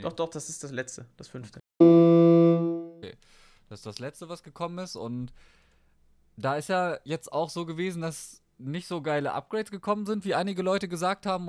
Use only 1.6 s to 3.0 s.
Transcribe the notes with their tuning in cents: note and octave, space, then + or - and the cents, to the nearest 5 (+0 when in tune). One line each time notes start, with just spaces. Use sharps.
E3 +30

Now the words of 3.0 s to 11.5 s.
Okay. Das ist das letzte, was gekommen ist und da ist ja jetzt auch so gewesen, dass nicht so geile Upgrades gekommen sind, wie einige Leute gesagt haben.